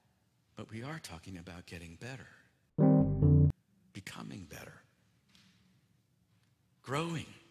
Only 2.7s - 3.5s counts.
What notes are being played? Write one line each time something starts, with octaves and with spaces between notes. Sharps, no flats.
D#3 G3 C4
G1
F2 D3